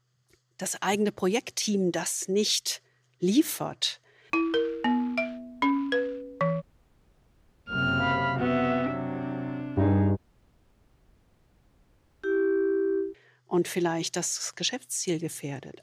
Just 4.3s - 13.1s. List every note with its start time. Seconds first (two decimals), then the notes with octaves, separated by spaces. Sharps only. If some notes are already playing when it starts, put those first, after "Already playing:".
4.33 E4
4.54 A#4
4.84 B3
5.18 E5
5.62 C#4
5.92 B4
6.41 E3
7.69 F#1 F#2 C3 F6
8.00 F5 B5
8.39 C3 B3 F#4 E5
8.91 F#3 D4
9.77 G2 D#4 G#4
12.24 E4 G4